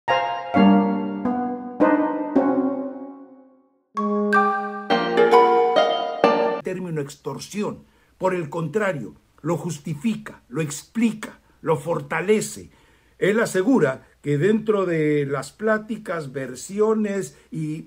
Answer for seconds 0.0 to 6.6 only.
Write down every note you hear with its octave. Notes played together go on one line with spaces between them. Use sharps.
C5 F5 G#5 A#5
G3 A#3 D4 C#5 F5
B3
D4 D#4 B4 C5
C4 C#4 F#4
G#3 C#6
G5 D6 G6
F3 A#3 G4
G#4 A#4 D5
A#4 F#5 B5
D#5 F5
A#3 D5 A5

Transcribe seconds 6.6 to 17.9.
término extorsión, por el contrario, lo justifica, lo explica, lo fortalece. Él asegura que dentro de las pláticas, versiones y